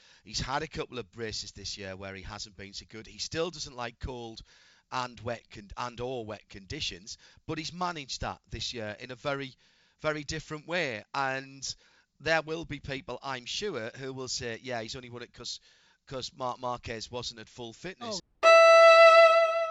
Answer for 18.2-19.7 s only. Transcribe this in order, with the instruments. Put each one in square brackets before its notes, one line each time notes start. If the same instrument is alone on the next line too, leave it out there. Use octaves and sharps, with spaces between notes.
[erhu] E5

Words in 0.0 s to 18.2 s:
He's had a couple of races this year where he hasn't been so good. He still doesn't like cold and wet con- and or wet conditions, but he's managed that this year in a very, very different way, and there will be people, I'm sure, who will say, yeah, he's only won it because because Marc Marquez wasn't at full fitness.